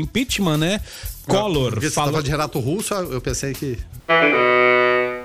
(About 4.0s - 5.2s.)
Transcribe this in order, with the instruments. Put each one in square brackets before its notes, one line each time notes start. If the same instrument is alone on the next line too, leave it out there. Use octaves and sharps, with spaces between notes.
[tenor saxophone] E3
D3
B2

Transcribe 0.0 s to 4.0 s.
impeachment, né? Collor. Porque fala de Renato Russo, eu pensei que